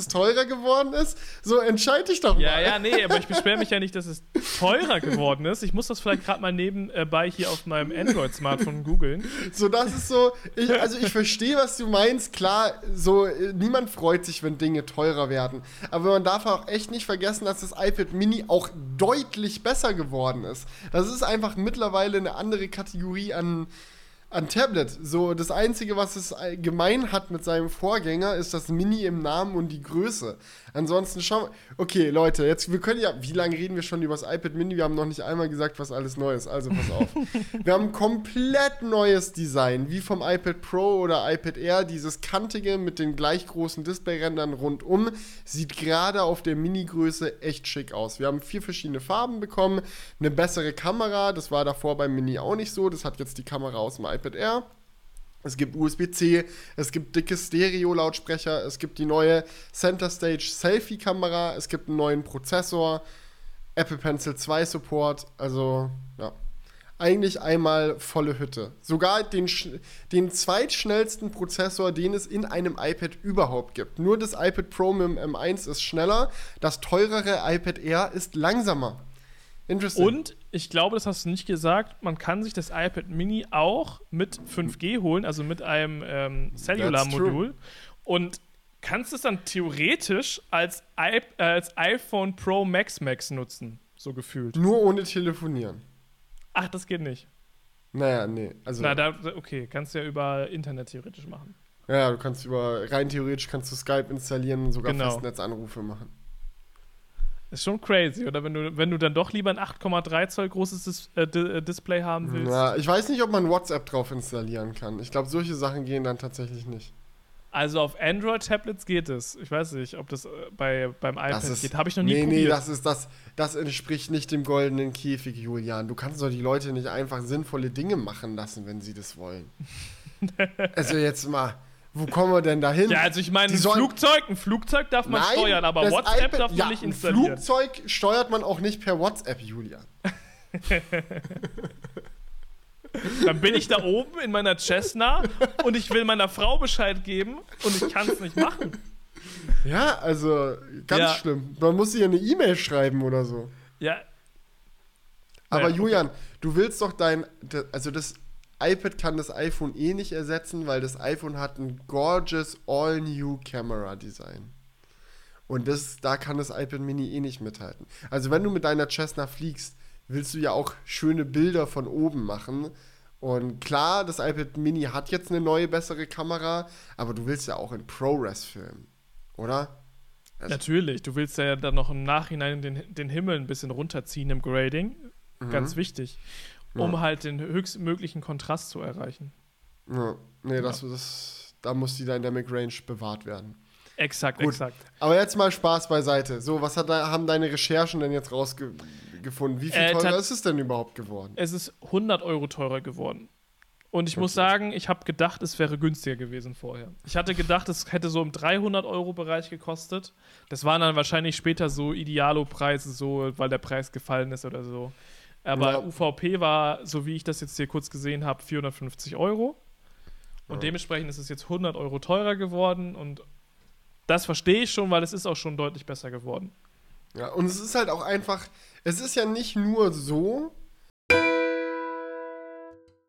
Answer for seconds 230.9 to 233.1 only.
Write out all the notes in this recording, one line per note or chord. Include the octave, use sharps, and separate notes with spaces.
E4 B4 G6 D7